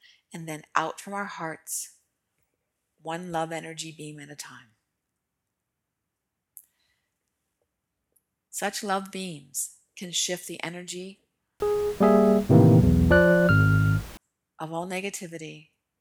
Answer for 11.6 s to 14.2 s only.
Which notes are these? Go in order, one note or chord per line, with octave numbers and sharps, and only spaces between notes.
G#4
G3 A#3 G#4 E5
A2 C3 D#3 E3 A#3
B1 E2
F3 D5 F#6
G#1 F6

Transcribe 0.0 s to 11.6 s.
and then out from our hearts, one love energy beam at a time. Such love beams can shift the energy